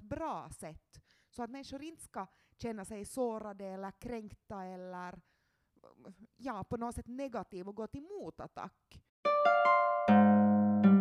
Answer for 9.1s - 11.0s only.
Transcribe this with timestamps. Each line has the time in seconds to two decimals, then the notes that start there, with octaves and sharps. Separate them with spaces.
9.25 D5
9.45 F5
9.65 C6
10.08 G#2
10.83 G3